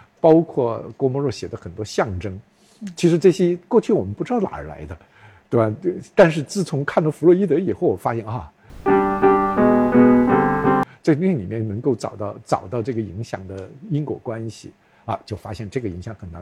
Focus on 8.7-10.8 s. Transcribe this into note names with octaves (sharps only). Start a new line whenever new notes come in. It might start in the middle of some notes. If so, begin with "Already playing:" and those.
G3 D4 G4
G3 D4 G4
B2 G#3 B3
B2 G#3 B3
D3 G3 C4
D3 G3 C4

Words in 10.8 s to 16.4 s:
在那里面能够找到找到这个影响的因果关系啊，就发现这个影响很大。